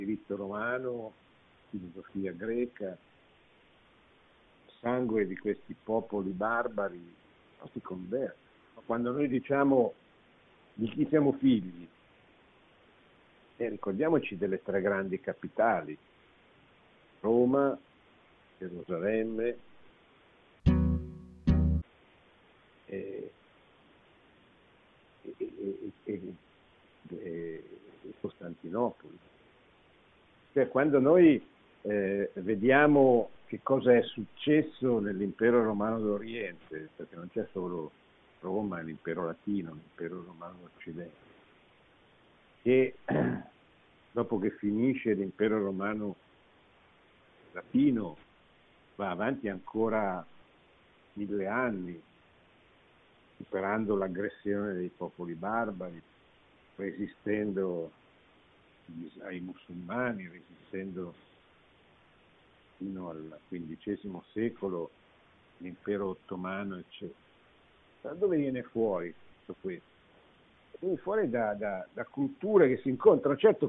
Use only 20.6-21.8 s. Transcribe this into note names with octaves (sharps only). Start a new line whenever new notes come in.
D#2 D#3 F#3 B3
D#2 D#3 F#3 B3